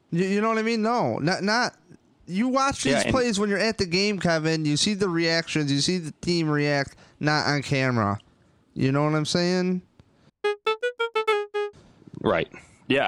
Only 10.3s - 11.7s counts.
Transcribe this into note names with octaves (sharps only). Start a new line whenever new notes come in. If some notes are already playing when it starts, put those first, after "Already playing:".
G#4
A4
B4
A#4
A4
A4
G#4
G#4